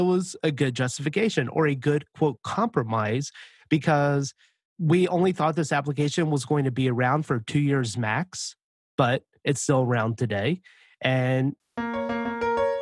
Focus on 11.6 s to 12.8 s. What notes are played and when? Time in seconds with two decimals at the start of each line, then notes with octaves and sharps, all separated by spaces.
11.77 A#3
11.94 C#5
12.09 A#3
12.25 A#3
12.41 A#4
12.57 C#5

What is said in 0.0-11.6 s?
was a good justification or a good quote compromise because we only thought this application was going to be around for two years max, but it's still around today. And